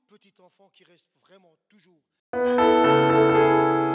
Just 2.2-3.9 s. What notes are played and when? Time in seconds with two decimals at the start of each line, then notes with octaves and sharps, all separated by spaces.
2.33 B3
2.58 E4 A4
2.84 C#3 A4
3.10 E4 A4
3.29 A4
3.35 E4 G#4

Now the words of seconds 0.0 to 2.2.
petits enfants qui restent vraiment toujours